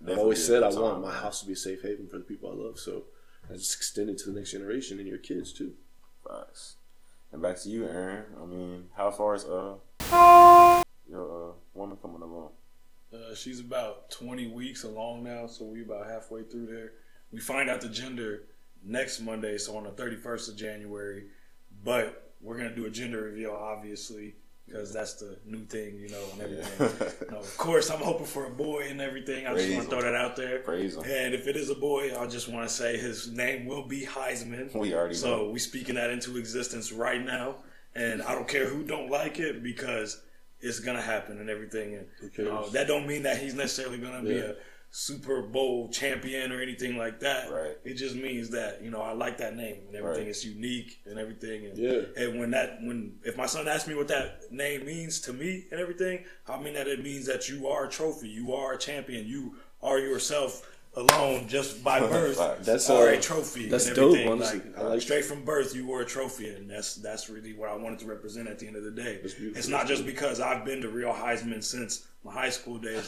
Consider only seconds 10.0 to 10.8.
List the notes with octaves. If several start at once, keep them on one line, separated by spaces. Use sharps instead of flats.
F4